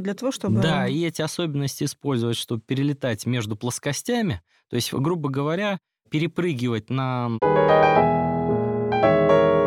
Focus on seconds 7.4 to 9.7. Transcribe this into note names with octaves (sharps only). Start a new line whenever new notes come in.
D#2 D#3 G3 G#4 B4
A#4 C#5
D#5 G5
D#5 G5
E2 B2 G#3 E5 G#5
A#2 G#3
G5
E2 D#3 G#3 C#5 E5
A#4 C#5